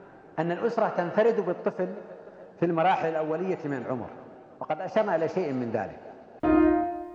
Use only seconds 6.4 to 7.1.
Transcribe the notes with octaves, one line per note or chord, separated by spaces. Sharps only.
D#4 F4